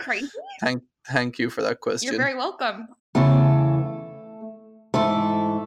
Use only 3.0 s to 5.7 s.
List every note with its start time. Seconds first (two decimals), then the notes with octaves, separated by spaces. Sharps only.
3.15 E2 C#3 E3 A3 A4
4.94 G#2 E3 A3 A4